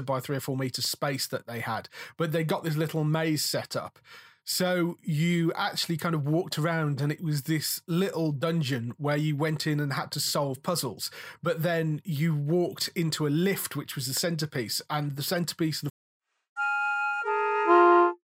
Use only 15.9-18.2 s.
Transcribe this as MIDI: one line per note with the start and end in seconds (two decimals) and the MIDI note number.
16.56 17.20 80
16.56 17.20 89
17.23 18.07 68
17.23 18.07 70
17.23 18.07 81
17.67 18.06 65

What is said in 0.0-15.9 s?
by three or four meter space that they had but they got this little maze set up So you actually kind of walked around and it was this little dungeon where you went in and had to solve puzzles. But then you walked into a lift, which was the centerpiece, and the centerpiece, the